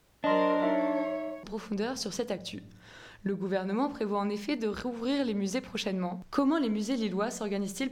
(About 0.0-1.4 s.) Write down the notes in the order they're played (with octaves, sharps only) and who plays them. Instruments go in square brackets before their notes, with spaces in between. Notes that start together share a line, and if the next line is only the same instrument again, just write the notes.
[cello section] F#3 A#4 C5 [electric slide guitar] D4 [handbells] D#5 C6
[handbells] D#4 E5 [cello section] C#5